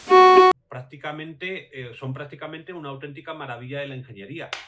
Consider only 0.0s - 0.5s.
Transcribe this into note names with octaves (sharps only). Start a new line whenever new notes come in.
F#4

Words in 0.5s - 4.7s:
prácticamente, eh, son prácticamente una auténtica maravilla de la ingeniería.